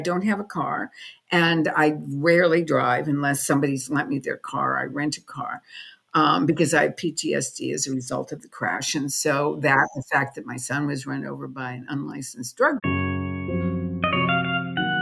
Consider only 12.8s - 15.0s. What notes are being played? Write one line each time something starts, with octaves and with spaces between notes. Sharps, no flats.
F#2 C#3 F#3 C#5
F#2 F3 C4 F#4 C5
D#5
C3 F3 C4 F#4 C#5
F5
F5
D#3 F#3 A#3 F#5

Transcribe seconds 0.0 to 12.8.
don't have a car and I rarely drive unless somebody's lent me their car. I rent a car um, because I have PTSD as a result of the crash. And so that the fact that my son was run over by an unlicensed drug